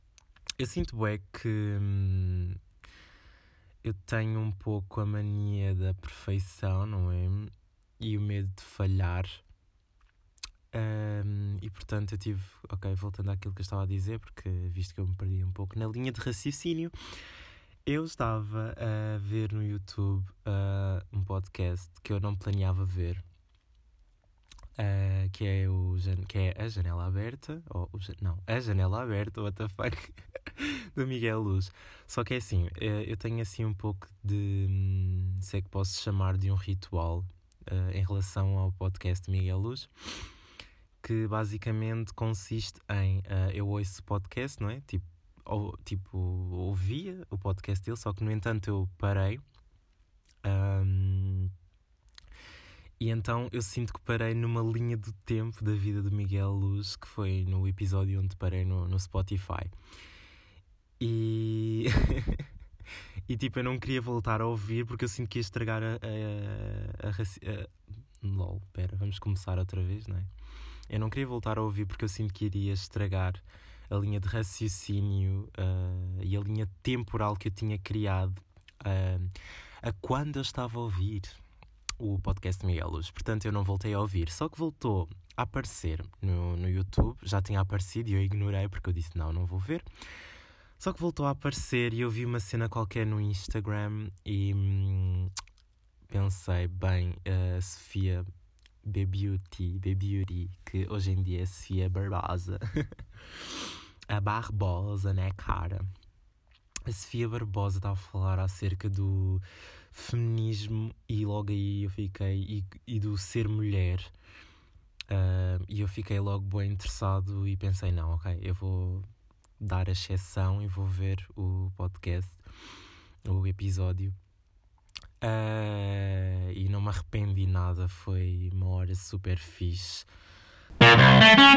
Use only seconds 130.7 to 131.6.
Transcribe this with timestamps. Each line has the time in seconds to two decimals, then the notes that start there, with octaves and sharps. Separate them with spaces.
130.82 A#2
130.98 C2
131.21 A3
131.38 C#4